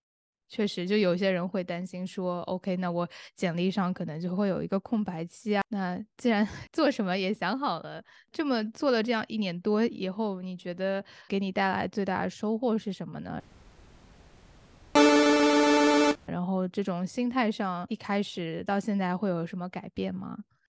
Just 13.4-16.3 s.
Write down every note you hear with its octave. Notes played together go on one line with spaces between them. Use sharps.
D4 A4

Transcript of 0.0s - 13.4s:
确实，就有些人会担心说，OK，那我简历上可能就会有一个空白期啊。那既然 做什么也想好了，这么做了这样一年多以后，你觉得给你带来最大的收获是什么呢？